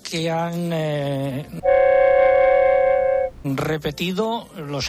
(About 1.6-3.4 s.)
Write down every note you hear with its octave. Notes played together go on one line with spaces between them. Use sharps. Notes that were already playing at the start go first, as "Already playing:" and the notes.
C5 C#5 F#5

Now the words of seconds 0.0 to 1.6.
que han eh,